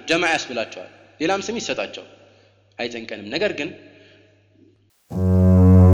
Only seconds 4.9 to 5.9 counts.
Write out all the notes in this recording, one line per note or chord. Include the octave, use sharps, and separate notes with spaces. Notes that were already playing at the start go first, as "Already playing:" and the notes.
F#2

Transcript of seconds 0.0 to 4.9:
ጀማ ያስብላቸዋል። ሌላም ስም ይሰጣቸው። አይጨንቀንም። ነገር ግን